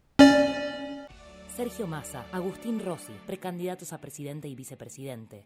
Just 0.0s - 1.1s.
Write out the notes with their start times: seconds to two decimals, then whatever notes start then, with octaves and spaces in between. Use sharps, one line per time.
0.19 C#4 D5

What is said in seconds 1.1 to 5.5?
Sergio Massa, Agustín Rossi, precandidatos a presidente y vicepresidente.